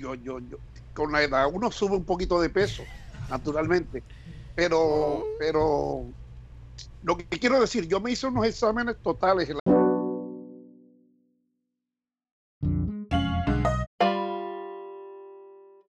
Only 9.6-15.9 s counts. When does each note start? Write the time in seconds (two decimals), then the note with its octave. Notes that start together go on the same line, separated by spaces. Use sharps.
9.66 F#3 B3 D4 F#4
12.63 B1 F2 D3
12.88 G#3
13.11 E1 F2 G#3 C#4 F5 F#7
13.47 B1 D3 G#3
13.65 D#5
14.00 G3 F4 F5 B5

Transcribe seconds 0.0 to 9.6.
yo, yo, yo, con la edad uno sube un poquito de peso, naturalmente. Pero, pero, lo que quiero decir, yo me hice unos exámenes totales el